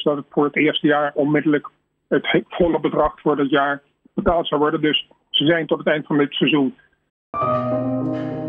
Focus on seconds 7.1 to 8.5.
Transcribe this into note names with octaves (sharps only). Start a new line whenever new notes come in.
D6
B2 D#5 D#6
C4
D#3
D#3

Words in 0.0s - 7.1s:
dat het voor het eerste jaar onmiddellijk het volle bedrag voor dat jaar betaald zou worden. Dus ze zijn tot het eind van dit seizoen